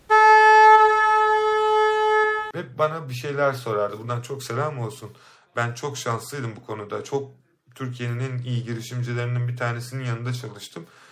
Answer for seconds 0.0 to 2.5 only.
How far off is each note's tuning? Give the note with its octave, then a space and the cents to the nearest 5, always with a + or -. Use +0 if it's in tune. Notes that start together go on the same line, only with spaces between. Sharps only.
A4 -30
A4 -40